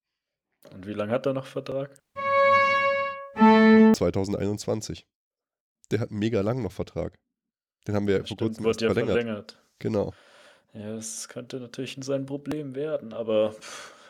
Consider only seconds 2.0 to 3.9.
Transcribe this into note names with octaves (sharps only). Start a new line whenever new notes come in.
C#5
A3 A4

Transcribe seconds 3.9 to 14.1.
2021. Der hat mega lang noch Vertrag. Den haben wir ja, vor kurzem ja verlängert. verlängert. Genau. Ja, das könnte natürlich sein Problem werden, aber